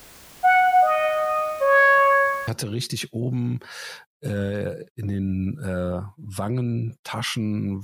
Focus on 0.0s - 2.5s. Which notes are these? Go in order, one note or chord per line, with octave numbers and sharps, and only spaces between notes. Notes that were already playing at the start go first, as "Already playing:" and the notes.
F#5
D#5
C#5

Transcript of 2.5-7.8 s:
hatte richtig oben äh, in den äh, Wangentaschen